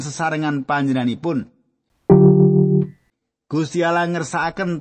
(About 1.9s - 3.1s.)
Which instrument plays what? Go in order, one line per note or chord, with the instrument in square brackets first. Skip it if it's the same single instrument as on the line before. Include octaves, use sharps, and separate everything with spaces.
[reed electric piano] D3 F#3 F4 G4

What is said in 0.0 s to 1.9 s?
sesarengan panjenenganipun